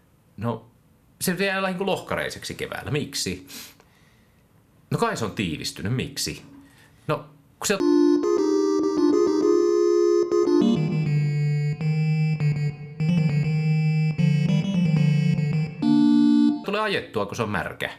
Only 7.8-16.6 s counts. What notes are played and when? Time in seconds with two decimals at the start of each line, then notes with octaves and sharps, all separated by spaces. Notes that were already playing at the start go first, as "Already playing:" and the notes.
Already playing: D4 F4
8.23 F4 G#4
8.38 D#4 G4
8.83 D#4 G4
8.98 D4 F4
9.13 F4 G#4
9.27 D#4 G4
9.42 F4 G#4
10.32 F4 G#4
10.47 D4 F4
10.61 G3 A#3
10.76 D#3
10.91 D#3
11.06 D3
11.81 D#3
12.40 D3
12.55 D3
13.00 D#3
13.09 F3
13.17 D#3
13.30 D3
13.44 D#3
14.18 D3 F3
14.49 D#3 G3
14.64 G3
14.74 F3
14.85 D#3
14.96 D3 F3
15.38 D3
15.53 D#3
15.82 A#3 D4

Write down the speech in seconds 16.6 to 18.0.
tulee ajettua, kun se on märkä.